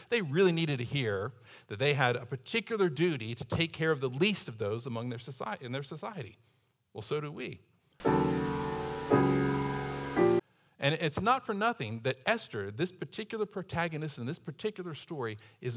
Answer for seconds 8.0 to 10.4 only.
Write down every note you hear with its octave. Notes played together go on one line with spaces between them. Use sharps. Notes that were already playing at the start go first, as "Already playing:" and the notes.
D#2 C#3 F#3 A4
C#2 C#3 F#3 G#4
A#2 F3 G4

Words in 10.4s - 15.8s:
And it's not for nothing that Esther, this particular protagonist in this particular story, is